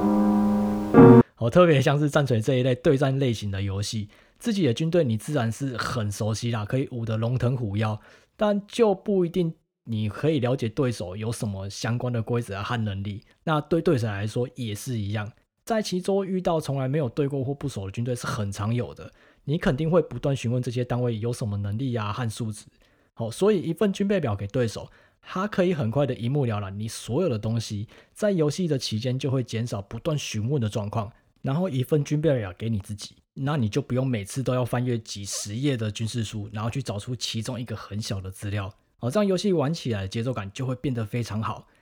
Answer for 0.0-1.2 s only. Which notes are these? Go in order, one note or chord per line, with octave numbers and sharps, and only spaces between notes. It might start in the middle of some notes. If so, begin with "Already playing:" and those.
Already playing: G#2 G3
B2 A#3